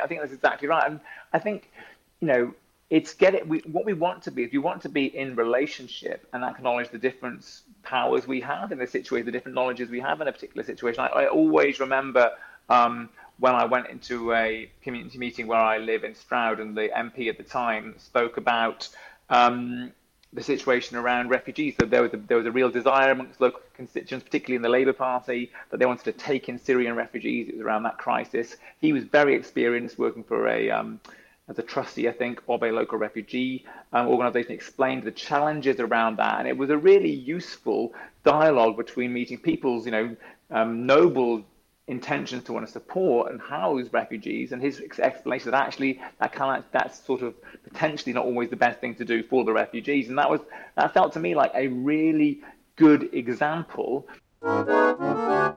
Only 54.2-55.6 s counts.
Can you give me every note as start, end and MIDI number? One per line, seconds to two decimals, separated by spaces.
54.44 54.60 44
54.44 54.60 61
54.44 54.60 64
54.44 54.60 70
54.67 54.90 57
54.67 54.90 59
54.67 54.90 63
54.67 54.90 68
54.67 54.90 71
54.67 54.90 73
54.99 55.12 45
54.99 55.12 50
54.99 55.12 61
54.99 55.12 65
55.13 55.27 58
55.13 55.27 69
55.27 55.46 38
55.27 55.46 57
55.27 55.46 62
55.27 55.46 67
55.27 55.46 78
55.27 55.46 80